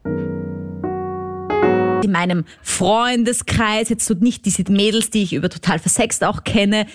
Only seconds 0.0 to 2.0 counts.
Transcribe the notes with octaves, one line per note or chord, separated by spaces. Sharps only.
F#2 D#3 G#3 B3 A#4
F#4
G#4
G#2 F#3 B3 F#4